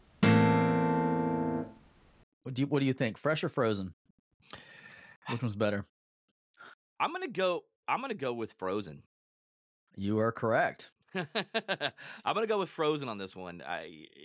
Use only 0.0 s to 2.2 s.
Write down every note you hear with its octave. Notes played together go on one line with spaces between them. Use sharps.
E2 A2 A#3 C4 A4